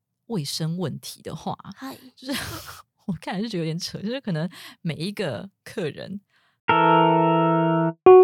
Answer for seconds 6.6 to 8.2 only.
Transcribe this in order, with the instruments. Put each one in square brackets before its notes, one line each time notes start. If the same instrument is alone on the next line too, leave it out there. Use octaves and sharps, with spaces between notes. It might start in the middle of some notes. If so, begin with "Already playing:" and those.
[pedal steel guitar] E3 A4 A#4
[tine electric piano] F#4